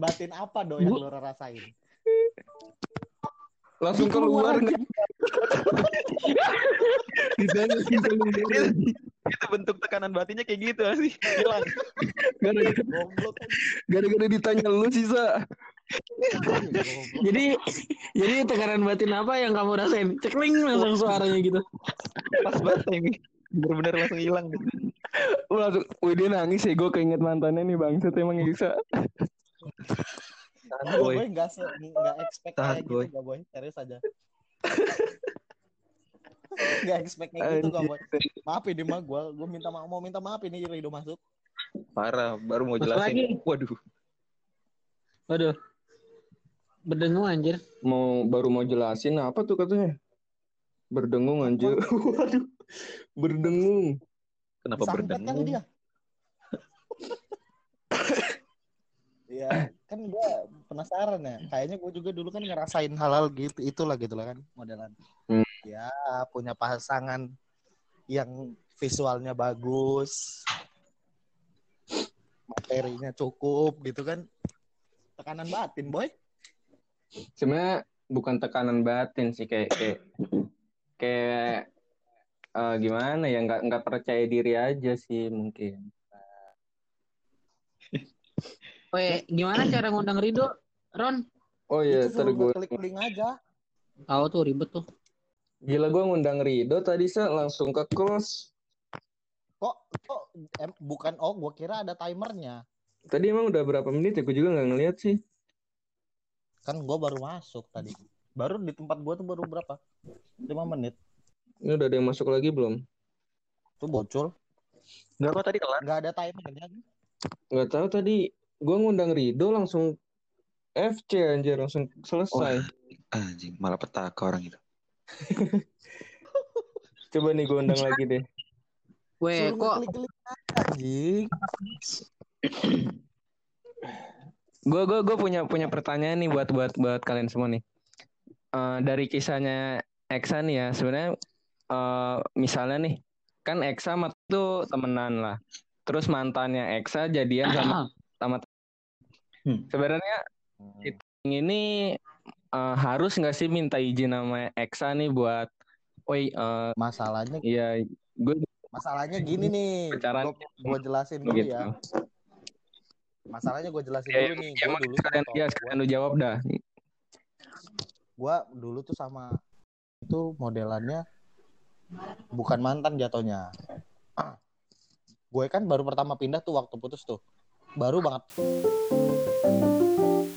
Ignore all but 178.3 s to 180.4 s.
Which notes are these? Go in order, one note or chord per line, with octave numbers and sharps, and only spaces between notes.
F3 C4 C5
A4
D3 A3 C4 C5
C5
C5
A2 G3 C4 D5
D4
F4
F3 D4 G4